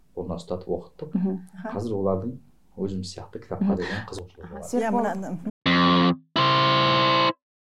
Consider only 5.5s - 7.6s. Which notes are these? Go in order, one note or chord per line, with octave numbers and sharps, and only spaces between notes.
F2
E4 C5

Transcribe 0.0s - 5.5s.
қолына ұстатып оқыттық қазір олардың өзіміз сияқты кітапқа деген қызығушылық иә мынаны